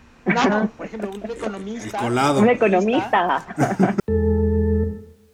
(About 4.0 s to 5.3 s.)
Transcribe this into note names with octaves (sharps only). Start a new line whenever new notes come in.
E2 G#3 A4